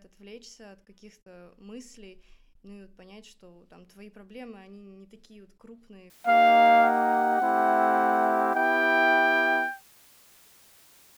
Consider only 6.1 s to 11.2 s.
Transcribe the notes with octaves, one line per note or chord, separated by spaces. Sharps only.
A#3 D#4 G4 F5
F#5
A3 C4 E4 G4
B3 E4 G4 G5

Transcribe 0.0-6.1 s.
отвлечься от каких-то мыслей, ну и вот понять, что там твои проблемы, они не такие вот крупные,